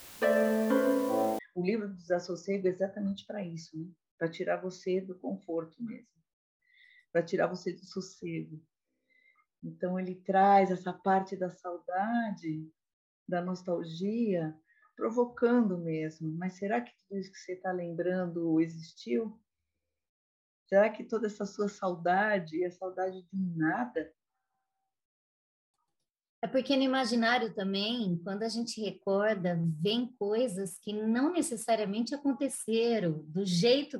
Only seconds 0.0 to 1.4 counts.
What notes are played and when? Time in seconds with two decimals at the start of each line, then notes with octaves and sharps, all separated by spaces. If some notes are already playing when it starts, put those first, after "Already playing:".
0.22 A3 C5 D5 E5
0.70 C#4 B4 C5
1.09 A2